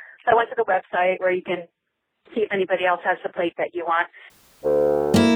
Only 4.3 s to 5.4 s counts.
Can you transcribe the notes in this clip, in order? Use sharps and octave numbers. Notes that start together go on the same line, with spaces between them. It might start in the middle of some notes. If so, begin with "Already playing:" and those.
D2
A#3 E4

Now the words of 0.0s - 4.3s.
So I went to the website where you can see if anybody else has the plate that you want.